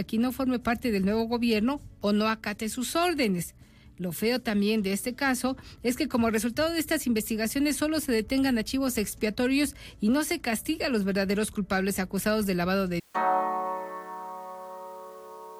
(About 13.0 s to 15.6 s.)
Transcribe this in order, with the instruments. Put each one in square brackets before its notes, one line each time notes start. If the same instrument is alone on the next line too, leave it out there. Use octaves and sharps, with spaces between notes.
[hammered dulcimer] F#3 A3 D#4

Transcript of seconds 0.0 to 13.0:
quien no forme parte del nuevo gobierno o no acate sus órdenes. Lo feo también de este caso es que como resultado de estas investigaciones solo se detengan archivos expiatorios y no se castiga a los verdaderos culpables acusados de lavado de